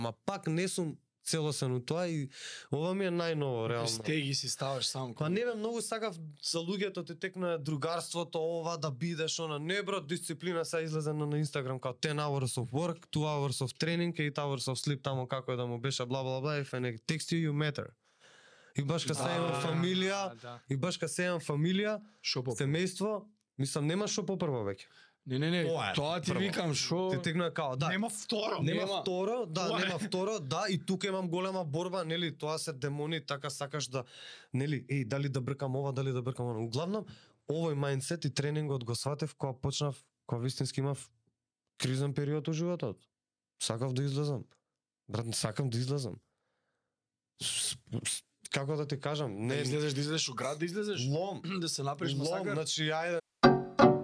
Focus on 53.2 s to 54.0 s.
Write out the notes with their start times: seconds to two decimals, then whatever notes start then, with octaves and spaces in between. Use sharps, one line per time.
53.43 C#3 F#3 A#3 G5
53.79 D3 F#3 A#3 C#4